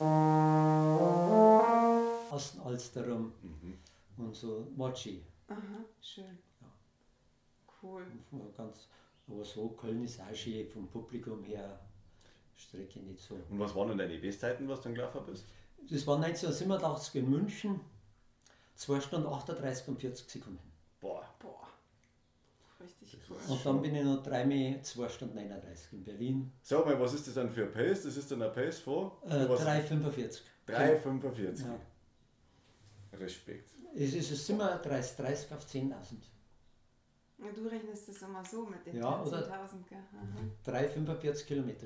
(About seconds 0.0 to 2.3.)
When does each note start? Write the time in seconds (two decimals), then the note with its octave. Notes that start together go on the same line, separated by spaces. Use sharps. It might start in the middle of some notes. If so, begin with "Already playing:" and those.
Already playing: D#3
0.97 F3
1.27 A3
1.59 A#3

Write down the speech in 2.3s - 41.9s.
Außenalster rum und so Mochi. Aha, schön. Cool. Ganz, aber so, Köln ist auch schön vom Publikum her, Strecke nicht so. Und was waren denn deine Bestzeiten, was du dann gelaufen bist? Das war 1987 in München, 2 Stunden 38 und 40 Sekunden. Boah, Boah. Richtig cool. Und dann bin ich noch dreimal 2 Stunden 39 in Berlin, Sag mal, was ist das dann für ein Pace? Das ist dann ein Pace von? äh, was? 3,45. 3,45. Ja. Respekt. Es ist es immer 30, 30 auf 10.000. Ja, Du rechnest das immer so mit den Ja, oder? 13.000, gell? Aha. 3,45 Kilometer